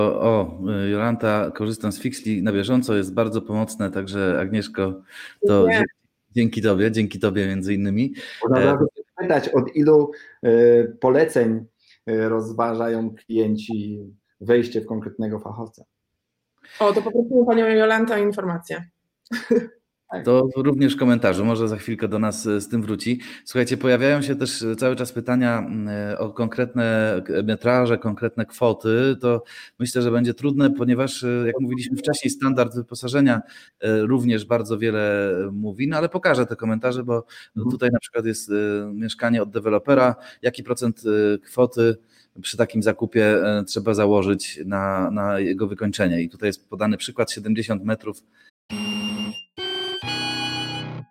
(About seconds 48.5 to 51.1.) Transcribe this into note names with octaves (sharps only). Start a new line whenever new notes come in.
A2 G#3 F7
F#4 G4 G6
B2 D#3 G#5 F#6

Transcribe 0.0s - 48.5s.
O, Jolanta, korzystam z Fixli na bieżąco, jest bardzo pomocne, także Agnieszko, to dzięki, dzięki Tobie, dzięki Tobie między innymi. Można pytać, od ilu e, poleceń rozważają klienci wejście w konkretnego fachowca. O, to poprosimy Panią Jolantę o informację. Tak. To również komentarzu, może za chwilkę do nas e, z tym wróci. Słuchajcie, pojawiają się też e, cały czas pytania e, o konkretne metraże, konkretne kwoty. To myślę, że będzie trudne, ponieważ, jak mówiliśmy wcześniej, standard wyposażenia również bardzo wiele mówi, no ale pokażę te komentarze, bo mhm. tutaj na przykład jest mieszkanie od dewelopera, jaki procent kwoty przy takim zakupie trzeba założyć na, na jego wykończenie. I tutaj jest podany przykład 70 metrów